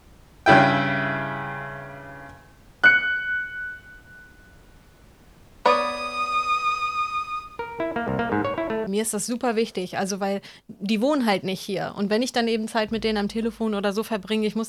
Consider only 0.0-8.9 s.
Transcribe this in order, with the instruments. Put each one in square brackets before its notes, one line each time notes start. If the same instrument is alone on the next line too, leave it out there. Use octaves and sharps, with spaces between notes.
[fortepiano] G2 C#3 E4 G5
[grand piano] F#6 C#7
[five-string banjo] B3 C#5 D5 [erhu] D#6
[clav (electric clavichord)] A#4
E4
A#3
C2
A#3
G#2
C#5
E4
A3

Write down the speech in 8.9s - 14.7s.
Mir ist das super wichtig, also weil die wohnen halt nicht hier. Und wenn ich dann eben Zeit mit denen am Telefon oder so verbringe, ich muss